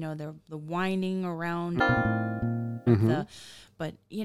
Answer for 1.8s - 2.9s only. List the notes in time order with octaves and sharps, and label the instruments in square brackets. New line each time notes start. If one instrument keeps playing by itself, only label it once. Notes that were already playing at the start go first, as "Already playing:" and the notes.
Already playing: [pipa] D#3 G3 C4 F4
[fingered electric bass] B2
A#2
A2
A#2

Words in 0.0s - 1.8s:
know the the winding around